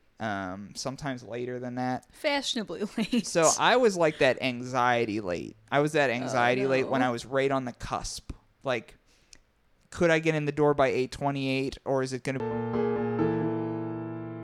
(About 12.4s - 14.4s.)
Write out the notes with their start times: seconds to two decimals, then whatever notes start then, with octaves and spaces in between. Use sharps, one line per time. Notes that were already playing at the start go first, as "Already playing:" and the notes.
Already playing: A#2 A4
12.51 A#2
12.73 A#2 G#4
12.96 A#2
13.19 E3 A4
13.41 E3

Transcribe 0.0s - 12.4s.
um, sometimes later than that. Fashionably late. So I was like that anxiety late. I was that anxiety late when Oh. I was right on the cusp. Like, could I get in the door by eight twenty eight, or is it going to